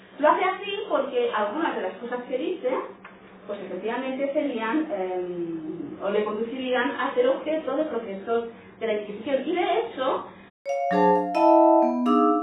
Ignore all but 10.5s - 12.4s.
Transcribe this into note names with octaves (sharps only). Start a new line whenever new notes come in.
C#5 F5
F#3 D4 G#4 C5 A5
F5
E4 D#5 E5 F#5 A5 B5
B3
D4 D#4 G#4 F5 D6 E6